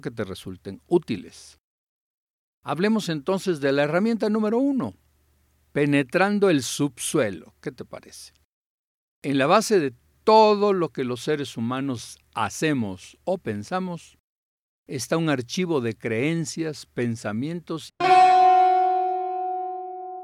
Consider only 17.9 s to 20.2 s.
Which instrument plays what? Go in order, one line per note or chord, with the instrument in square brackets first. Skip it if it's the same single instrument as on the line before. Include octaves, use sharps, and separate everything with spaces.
[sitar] F4 F#4